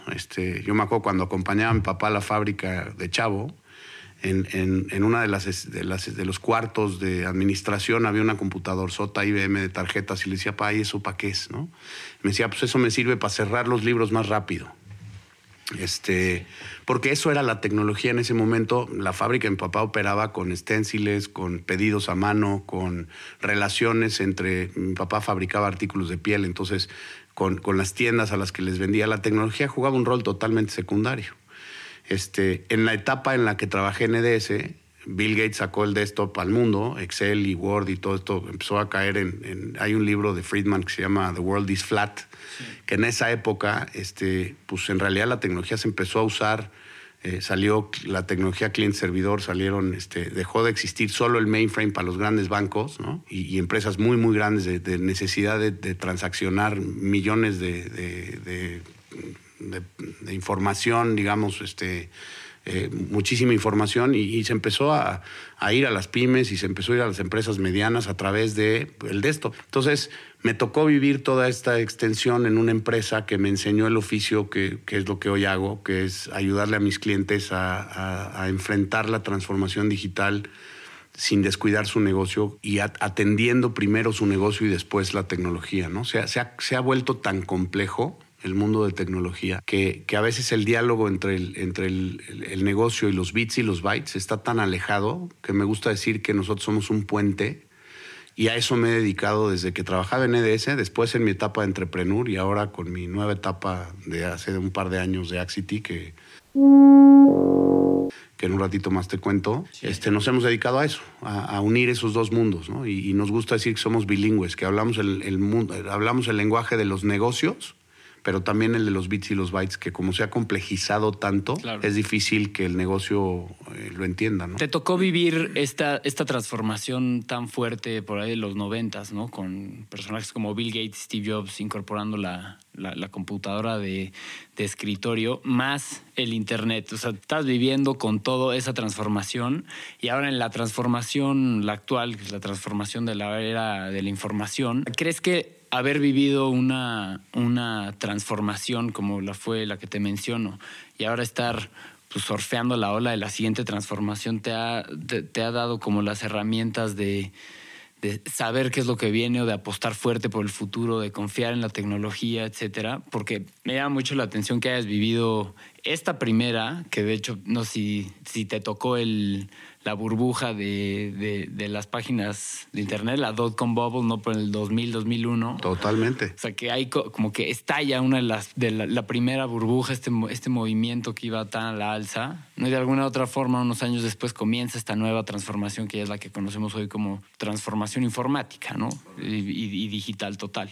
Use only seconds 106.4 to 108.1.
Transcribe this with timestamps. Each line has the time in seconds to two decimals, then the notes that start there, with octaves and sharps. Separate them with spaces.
106.55 C#4
107.27 F#1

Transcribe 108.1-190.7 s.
que en un ratito más te cuento, este, nos hemos dedicado a eso, a, unir esos dos mundos, ¿no? Y, y, nos gusta decir que somos bilingües, que hablamos el, el, mundo, hablamos el lenguaje de los negocios pero también el de los bits y los bytes, que como se ha complejizado tanto, es difícil que el negocio eh, lo entienda. ¿no? Te tocó vivir esta, esta transformación tan fuerte por ahí de los noventas, ¿no? Con personajes como Bill Gates, Steve Jobs incorporando la, la, computadora de, de, escritorio, más el Internet. O sea, estás viviendo con toda esa transformación y ahora en la transformación, la actual, que es la transformación de la era de la información, ¿crees que haber vivido una, una transformación como la fue la que te menciono y ahora estar pues, surfeando la ola de la siguiente transformación te ha, te ha dado como las herramientas de de saber qué es lo que viene o de apostar fuerte por el futuro, de confiar en la tecnología, etcétera, porque me llama mucho la atención que hayas vivido esta primera, que de hecho, no sé si, si te tocó el, la burbuja de, de, las páginas de internet, la dot-com bubble, no por el 2000, 2001. Totalmente. O sea, que hay como que estalla una de las, de la, primera burbuja, este, este movimiento que iba tan a la alza, ¿no? Y de alguna otra forma, unos años después comienza esta nueva transformación que es la que conocemos hoy como transformación informática, ¿no? Y, y digital total.